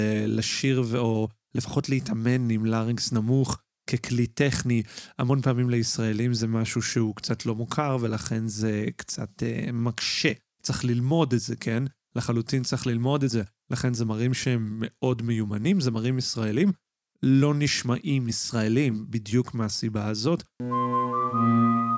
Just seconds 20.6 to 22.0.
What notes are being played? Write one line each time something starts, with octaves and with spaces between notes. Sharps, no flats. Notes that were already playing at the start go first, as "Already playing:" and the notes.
Already playing: B2
C6
C6
D6
A#2 D#6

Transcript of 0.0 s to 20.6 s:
לשיר או לפחות להתאמן עם לארינגס נמוך ככלי טכני. המון פעמים לישראלים זה משהו שהוא קצת לא מוכר ולכן זה קצת אה, מקשה. צריך ללמוד את זה, כן? לחלוטין צריך ללמוד את זה. לכן זמרים שהם מאוד מיומנים, זמרים ישראלים, לא נשמעים ישראלים בדיוק מהסיבה הזאת,